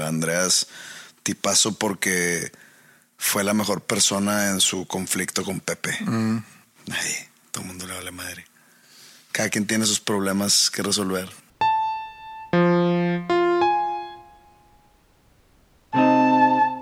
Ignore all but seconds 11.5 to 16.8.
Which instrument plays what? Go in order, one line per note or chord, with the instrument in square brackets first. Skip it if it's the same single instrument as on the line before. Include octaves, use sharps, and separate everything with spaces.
[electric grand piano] A5
F3
F4
G#5
[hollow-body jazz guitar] C3 C4 D#4 [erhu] A5